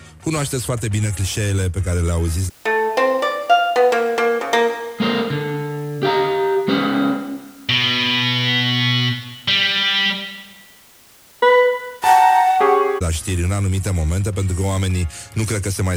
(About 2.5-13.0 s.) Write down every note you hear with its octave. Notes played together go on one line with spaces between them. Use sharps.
A3
C4
D5
F5
B3
A#3
A#3
C#3
A#3
G#3 A#3 A#4 C5
D3
G4 F5 A#5
G#3 C#4 B4 C5
B2
G3
B4
F#5 G5 A5 A#5
C#4 G4 G#4 C#6